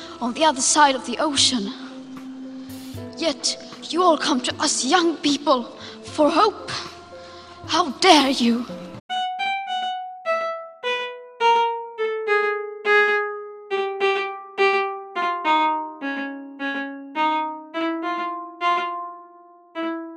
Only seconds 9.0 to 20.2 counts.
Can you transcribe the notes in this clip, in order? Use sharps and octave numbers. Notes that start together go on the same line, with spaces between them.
F#5
G5
F#5
E5
B4
A#4
A4
G#4
G#4
G4
G4
G4
F4
D#4
C#4
C#4
D#4
E4
F4
F4
E4